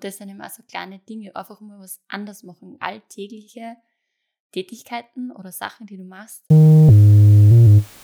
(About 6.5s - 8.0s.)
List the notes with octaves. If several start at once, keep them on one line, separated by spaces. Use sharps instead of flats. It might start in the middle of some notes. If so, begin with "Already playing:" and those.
Already playing: D#3
G#2
A#2
G#2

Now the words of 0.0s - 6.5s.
das sind immer so kleine Dinge, einfach mal was anders machen, alltägliche Tätigkeiten oder Sachen, die du machst,